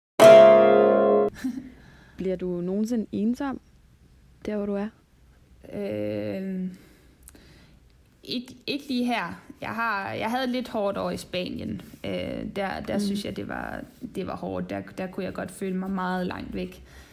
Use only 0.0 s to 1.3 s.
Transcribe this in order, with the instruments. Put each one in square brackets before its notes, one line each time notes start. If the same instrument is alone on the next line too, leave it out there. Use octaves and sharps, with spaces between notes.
[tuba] G#2 [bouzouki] C#3 A#3 F4 [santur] E5 E6